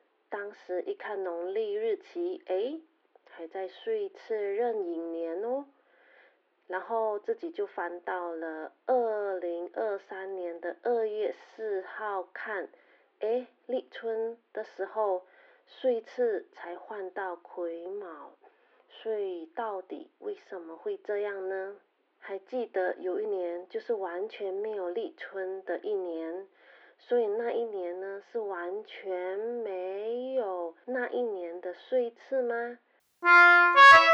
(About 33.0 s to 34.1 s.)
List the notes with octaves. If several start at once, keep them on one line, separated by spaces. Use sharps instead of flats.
F4
C#5
E5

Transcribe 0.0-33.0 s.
当时一看农历日期，哎，还在岁次壬寅年哦。然后自己就翻到了二零二三年的二月四号看，哎，立春的时候。岁次才换到癸卯，所以到底为什么会这样呢？还记得有一年就是完全没有立春的一年，所以那一年呢是完全没有那一年的岁次吗？